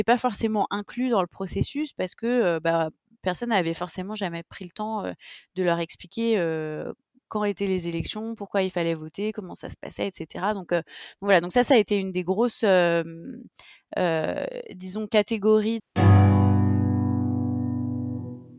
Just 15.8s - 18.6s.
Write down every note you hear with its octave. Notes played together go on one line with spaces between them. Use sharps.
G2 B2 D3 E3